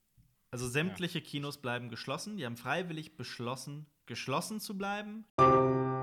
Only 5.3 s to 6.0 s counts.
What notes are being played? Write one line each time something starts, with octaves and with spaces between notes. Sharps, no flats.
C3 D6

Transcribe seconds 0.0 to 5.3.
Also sämtliche ja. Kinos bleiben geschlossen. Die haben freiwillig beschlossen, geschlossen zu bleiben.